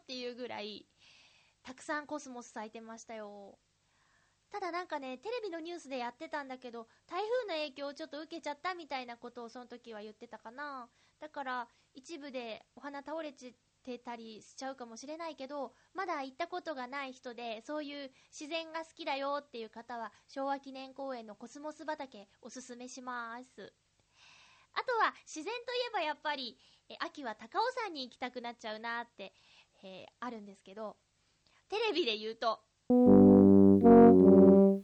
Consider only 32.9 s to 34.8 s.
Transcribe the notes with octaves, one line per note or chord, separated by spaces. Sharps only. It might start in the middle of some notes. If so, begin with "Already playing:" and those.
Already playing: B3
G2
F#2 A#3
G3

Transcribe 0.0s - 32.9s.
っていうぐらい、たくさんコスモス咲いてましたよ。ただなんかね、テレビのニュースでやってたんだけど、台風の影響をちょっと受けちゃったみたいなことをその時は言ってたかな。だから、一部でお花倒れちてたりしちゃうかもしれないけど、まだ行ったことがない人で、そういう自然が好きだよっていう方は、昭和記念公園のコスモス畑おすすめします。あとは、自然といえばやっぱり、え秋は高尾山に行きたくなっちゃうなって、えー、あるんですけど、テレビで言うと、